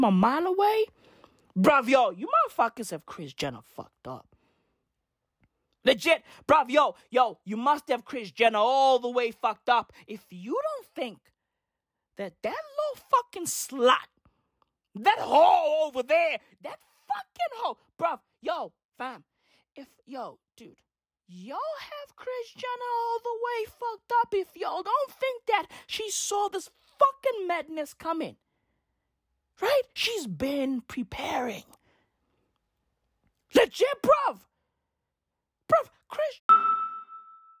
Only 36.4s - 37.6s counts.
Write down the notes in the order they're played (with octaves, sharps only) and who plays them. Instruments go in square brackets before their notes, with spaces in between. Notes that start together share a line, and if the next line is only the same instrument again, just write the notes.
[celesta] E6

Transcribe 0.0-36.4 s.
a mile away? Bruv, yo, you motherfuckers have Kris Jenner fucked up. Legit, bruv, yo, yo, you must have Kris Jenner all the way fucked up if you don't think that that little fucking slut, that hole over there, that fucking hole, bruv, yo, fam, if, yo, dude, y'all have Kris Jenner all the way fucked up if y'all don't think that she saw this fucking madness coming. Right? She's been preparing. Legit, bruv. Bruv, Kris